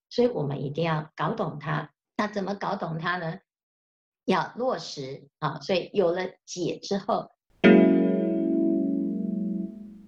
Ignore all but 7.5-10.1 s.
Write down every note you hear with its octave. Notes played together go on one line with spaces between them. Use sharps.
F#3 G#3 A#3 C#4 E4